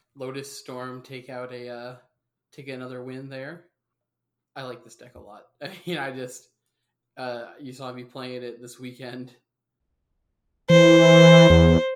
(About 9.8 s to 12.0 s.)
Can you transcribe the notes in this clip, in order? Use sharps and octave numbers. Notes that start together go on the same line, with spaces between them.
E3 C5
E2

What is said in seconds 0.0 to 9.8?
Lotus Storm take out a uh, take another win there. I like this deck a lot. I mean, I just uh, you saw me playing it this weekend,